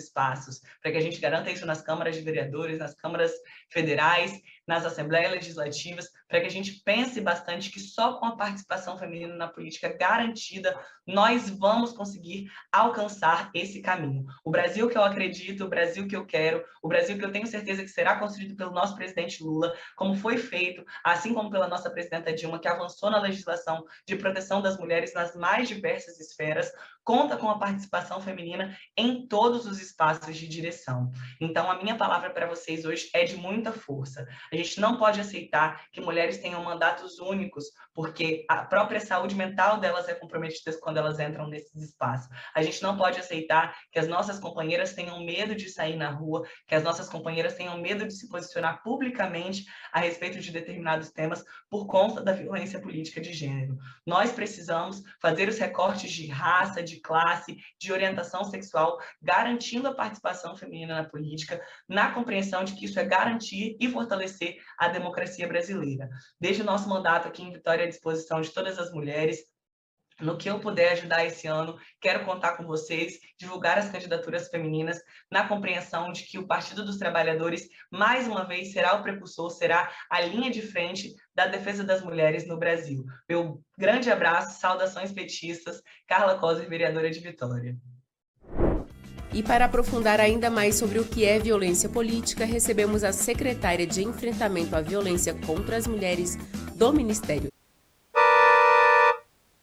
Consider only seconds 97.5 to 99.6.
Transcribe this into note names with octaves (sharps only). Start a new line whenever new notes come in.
A#4 B4 D5 A5 D#6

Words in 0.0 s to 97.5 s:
espaços, para que a gente garanta isso nas câmaras de vereadores, nas câmaras federais, nas assembleias legislativas, para que a gente pense bastante que só com a participação feminina na política garantida nós vamos conseguir alcançar esse caminho. O Brasil que eu acredito, o Brasil que eu quero, o Brasil que eu tenho certeza que será construído pelo nosso presidente Lula, como foi feito, assim como pela nossa presidenta Dilma, que avançou na legislação de proteção das mulheres nas mais diversas esferas, conta com a participação feminina em todos os espaços de direção. Então, a minha palavra para vocês hoje é de muita força. A gente não pode aceitar que mulheres tenham mandatos únicos, porque a própria saúde mental delas é comprometida quando elas entram nesses espaços. A gente não pode aceitar que as nossas companheiras tenham medo de sair na rua, que as nossas companheiras tenham medo de se posicionar publicamente a respeito de determinados temas por conta da violência política de gênero. Nós precisamos fazer os recortes de raça, de classe, de orientação sexual, garantindo a participação feminina na política, na compreensão de que isso é garantir e fortalecer a democracia brasileira. Desde o nosso mandato aqui em Vitória à disposição de todas as mulheres, no que eu puder ajudar esse ano, quero contar com vocês, divulgar as candidaturas femininas, na compreensão de que o Partido dos Trabalhadores, mais uma vez, será o precursor, será a linha de frente da defesa das mulheres no Brasil. Meu grande abraço, saudações petistas, Carla Coser, vereadora de Vitória. E para aprofundar ainda mais sobre o que é violência política, recebemos a secretária de Enfrentamento à Violência contra as Mulheres do Ministério